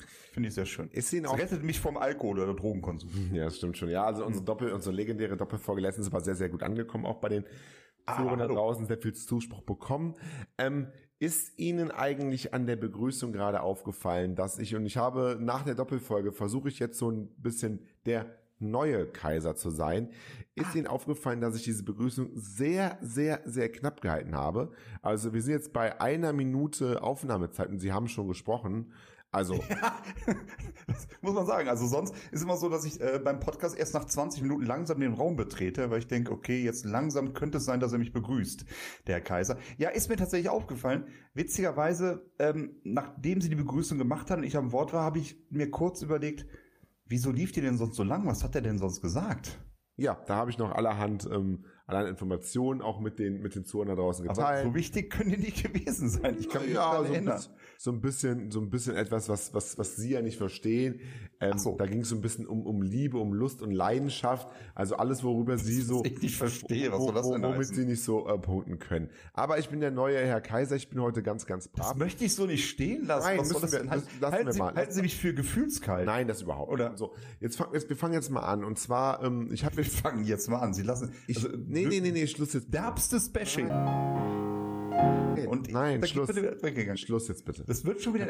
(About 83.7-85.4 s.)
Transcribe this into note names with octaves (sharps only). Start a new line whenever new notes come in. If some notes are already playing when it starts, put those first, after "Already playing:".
Already playing: C#2 C#3 F3 D#5 F5
G#5
G#2 D#3
F5
D#2 C#3 F3 G#5